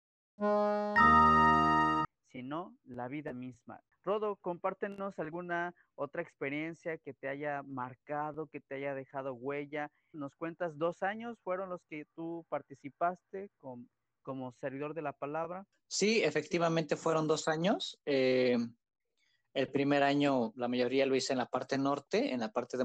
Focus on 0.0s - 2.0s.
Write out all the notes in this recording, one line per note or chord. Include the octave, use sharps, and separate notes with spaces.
G#3
D#2 A#5 D#6 E6 A#6